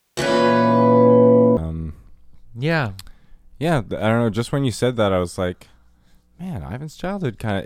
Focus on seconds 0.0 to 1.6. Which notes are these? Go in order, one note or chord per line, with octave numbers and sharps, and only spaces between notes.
A#2 E3 C#4 B4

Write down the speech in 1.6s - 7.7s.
um yeah. yeah. th- I don't know. Just when you said that, I was like. Man, Ivan's childhood kind of.